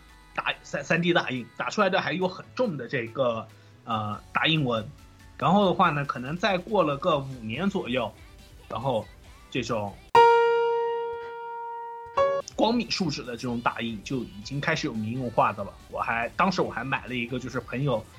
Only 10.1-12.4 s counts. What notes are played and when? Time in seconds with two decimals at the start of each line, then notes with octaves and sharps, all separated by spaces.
10.15 A#4 A#5
12.17 C#5 C#6